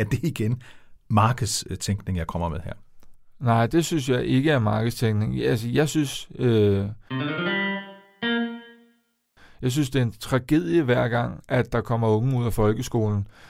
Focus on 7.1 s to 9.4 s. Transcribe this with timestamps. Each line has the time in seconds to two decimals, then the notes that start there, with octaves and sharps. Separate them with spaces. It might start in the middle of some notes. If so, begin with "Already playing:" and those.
7.11 C3
7.20 D3
7.28 D#3
7.38 F3
7.46 G3
8.23 A#3